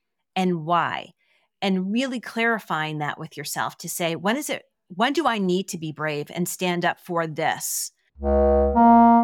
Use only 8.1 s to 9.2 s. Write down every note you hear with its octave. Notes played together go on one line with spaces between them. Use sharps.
C#2
A#3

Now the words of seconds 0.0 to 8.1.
and why? And really clarifying that with yourself to say, when is it, when do I need to be brave and stand up for this?